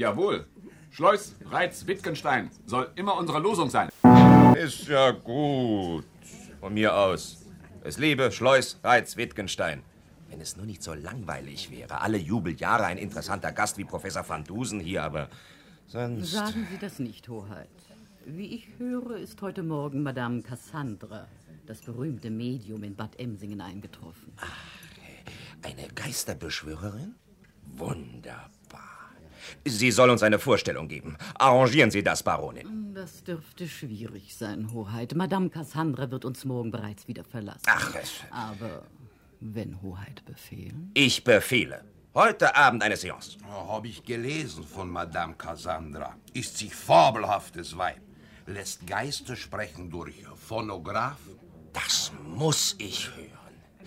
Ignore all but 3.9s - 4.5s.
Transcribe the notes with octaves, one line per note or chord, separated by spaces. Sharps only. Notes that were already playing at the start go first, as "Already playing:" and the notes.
E2 B2 D3 F#3 D4 A4